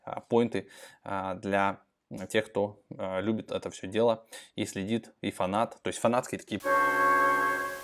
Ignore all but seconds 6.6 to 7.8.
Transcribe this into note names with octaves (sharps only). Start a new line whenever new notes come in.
C#2 C#4 D4 F#4 C5 C#5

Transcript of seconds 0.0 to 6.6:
поинты для тех, кто э, любит это все дело и следит, и фанат, то есть фанатские такие